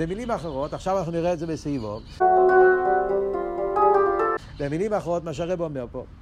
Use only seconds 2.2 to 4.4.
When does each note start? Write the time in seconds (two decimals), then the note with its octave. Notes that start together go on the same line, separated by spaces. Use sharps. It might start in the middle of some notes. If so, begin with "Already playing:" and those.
Already playing: F#3 A3 F#4
2.37 C4
2.49 F#4
2.61 C4
2.85 G3
3.09 G3
3.33 F4
3.58 G3
3.76 G#4
3.82 G3
3.94 G4
4.06 F4
4.19 A4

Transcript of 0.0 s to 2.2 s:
במילים אחרות, עכשיו אנחנו נראה את זה בסביבו,